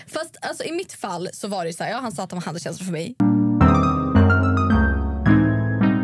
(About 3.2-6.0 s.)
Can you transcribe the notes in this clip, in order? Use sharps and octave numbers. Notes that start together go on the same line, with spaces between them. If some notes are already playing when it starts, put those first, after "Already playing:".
Already playing: A#2 G3 A#3 D4
E2 C3 D#3 G3 C4 E6
D#6
D6
D#6
F#2 D#3 G#3 C4 F#6
F6
E6
D#6
C#2 C#3 F#3 A3 G6
A2 E3 G#3 C4 D#4 G#6
B2 G3 C4 D#4